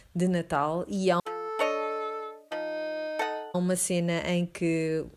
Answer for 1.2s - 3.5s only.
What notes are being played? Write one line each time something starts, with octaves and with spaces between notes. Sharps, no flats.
F3 A4
D4 C#5 D#5
F3 D#4
A4 D#5 F#5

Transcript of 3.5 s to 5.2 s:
uma cena em que